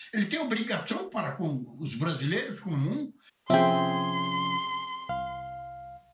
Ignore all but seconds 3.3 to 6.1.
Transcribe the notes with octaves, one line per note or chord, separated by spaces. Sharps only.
C3 F3 C4 C#4 G#4 E5 G5 C6
C2 F5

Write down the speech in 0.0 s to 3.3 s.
Ele tem obrigação para com os brasileiros comum,